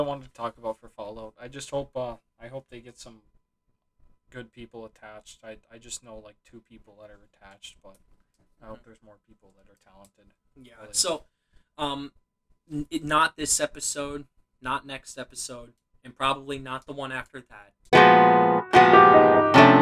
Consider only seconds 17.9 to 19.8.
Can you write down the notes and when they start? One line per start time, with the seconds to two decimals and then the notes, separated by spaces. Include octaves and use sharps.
17.93 A#2 F3 G#3 B3 F#4
18.73 A#2 F3 G#3 B3 F#4
18.93 G4
19.14 D#4
19.34 D#4
19.54 C3 F3 A3 C#4 D4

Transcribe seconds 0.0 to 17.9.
i wanted to talk about for fallout i just hope uh i hope they get some good people attached. I I just know like two people that are attached, but I hope there's more people that are talented. Yeah. Really. So, um, n- it, not this episode, not next episode, and probably not the one after that.